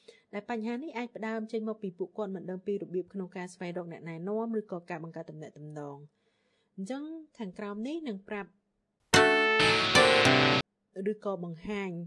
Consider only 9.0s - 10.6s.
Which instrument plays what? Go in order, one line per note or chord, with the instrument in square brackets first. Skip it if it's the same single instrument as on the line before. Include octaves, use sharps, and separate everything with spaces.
[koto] A3 F#4 [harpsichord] D4 [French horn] A4
[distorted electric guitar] A2 F#3 [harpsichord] D#4 G#5
[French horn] D3 [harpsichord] A#3 C4 G4 [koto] D5
[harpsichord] G2 [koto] C3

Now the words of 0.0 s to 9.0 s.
ដែលបញ្ហានេះអាចផ្ដើមចេញមកពីពួកគាត់មិនដឹងពីរបៀបក្នុងការស្វែងរកអ្នកណែនាំឬក៏ការបង្កើតទំនាក់ទំនងអញ្ចឹងខាងក្រោមនេះនឹងប្រាប់